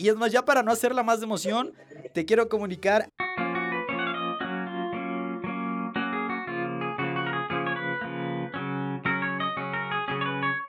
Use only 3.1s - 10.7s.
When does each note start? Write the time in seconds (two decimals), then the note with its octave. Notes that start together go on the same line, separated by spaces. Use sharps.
3.20 F#4
3.37 F3 A#3 C#4 F4
3.55 F#4
3.72 B4
3.89 F3 A#3 C#4 C#5
3.99 F#5
4.07 F5
4.14 D#5
4.40 F#3 A#3 C#4 F#4
4.67 F4
4.93 F#3 A#3 C#4
5.44 F#3 A#3 C#4
5.96 F#3 A#3 C#4 F#4
6.13 G#4
6.29 F#4
6.47 C#3 F3 A#3 F4
6.81 G#4
6.98 C#3 F3 A#3 F#4
7.16 F#4
7.27 A#4
7.33 G#4
7.50 C#3 F3 A#3 G#4
7.67 C#5
7.76 B4
8.01 C#3 F3 A#3
8.54 C#3 F#3 C#4
9.05 C#3 F#3 C#4 A#4
9.22 C#5
9.40 D#5
9.57 C#3 F#3 C#4
9.73 A#4
9.91 G#4
10.08 C#3 F#3 C#4 G#4
10.21 C#5
10.26 B4
10.43 C#5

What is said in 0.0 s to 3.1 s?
y es más, ya para no hacerla más de emoción, te quiero comunicar